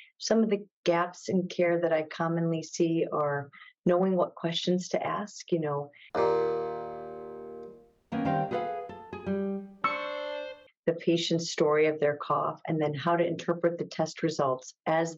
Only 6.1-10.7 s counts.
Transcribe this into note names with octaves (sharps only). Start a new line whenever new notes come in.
D#2 A#2
D#3 A#3 B3 C#4
D#3 G3 C4 F5 G5
G#4 A4 B4 C5 F5 F#5
A4
G#4
G3
D4 C5 C#6 E6